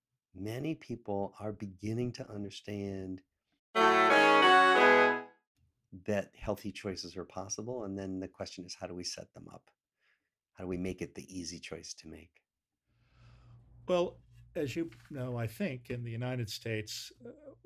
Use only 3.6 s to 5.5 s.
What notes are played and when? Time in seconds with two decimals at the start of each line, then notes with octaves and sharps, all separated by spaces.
3.76 A2 F#3 A3
4.09 D#3 G#3 C#4
4.42 F#3 C#4 F#4
4.74 B2 G#3 B3 E4 G#4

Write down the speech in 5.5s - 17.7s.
that healthy choices are possible. And then the question is, how do we set them up? How do we make it the easy choice to make? Well, as you know, I think in the United States, uh,